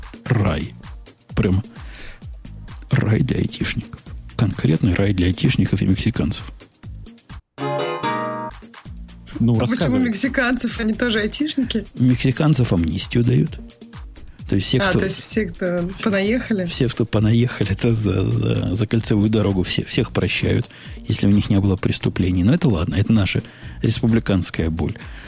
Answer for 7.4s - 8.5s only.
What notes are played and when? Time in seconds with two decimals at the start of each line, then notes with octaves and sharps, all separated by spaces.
7.58 C#3 G3 F4 G#4
7.79 D#3 F3 B3 F4 G#4 B4
8.03 B2 G#3 A#3 D#4 A#4